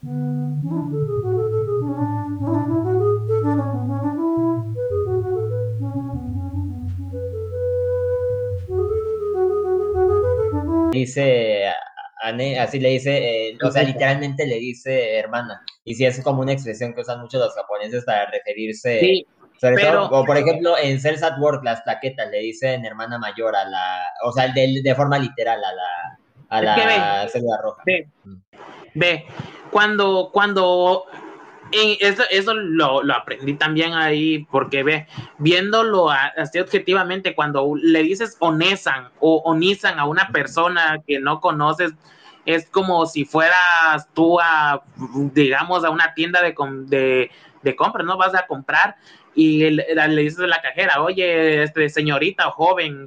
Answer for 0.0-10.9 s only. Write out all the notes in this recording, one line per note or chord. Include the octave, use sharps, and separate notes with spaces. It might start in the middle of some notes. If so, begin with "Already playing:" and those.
D3 B3
E3 C#4
E4
D4
D3
A4
B2 G#4
G#2
A2 F#4
A2 A4
A4
B2
G#4
B2 D4
C#4
A2 D4
G#2
A2 C#4
E4
D4
B2
G#2 E4
A2
F#4
G#4
A4
D4
C#4
B3
C#4
D4
E4
B2
A2
B4
F#2 G#4
A2 F#4
G#2 F#4
A2 A4
B4
C#4
B2 C#4
E2 B3
G#2
F#2 C#4
F#2 D4
B3
F#2
C#4
B4
A4
B4
G#2
F#2
F#2 F#4
G#4
E2 A4
A4
G#4
F#4
G#4
F#4
G#4
E2 F#4
F#2 G#4
F#2 B4
G#2 A4
F#2 D4
E2 E4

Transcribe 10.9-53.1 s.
dice, así le dice, eh, o sea, literalmente le dice hermana, y si es como una expresión que usan mucho los japoneses para referirse pero, o por ejemplo, en Cells at Work, las plaquetas le dicen hermana mayor a la, o sea, de, de forma literal a la, a la célula roja. Ve, cuando, cuando eso, eso lo, lo, aprendí también ahí, porque ve, viéndolo así objetivamente, cuando le dices onesan o onisan a una persona que no conoces, es como si fueras tú a, digamos, a una tienda de, de, de compras, ¿no? Vas a comprar y le, le dices a la cajera, oye, este, señorita joven,